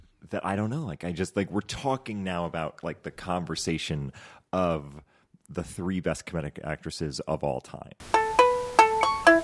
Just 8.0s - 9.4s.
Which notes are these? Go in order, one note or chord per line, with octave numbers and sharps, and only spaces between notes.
A4
B4
A4
C#6
E4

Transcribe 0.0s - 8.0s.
that I don't know. Like I just like we're talking now about like the conversation of the three best comedic actresses of all time.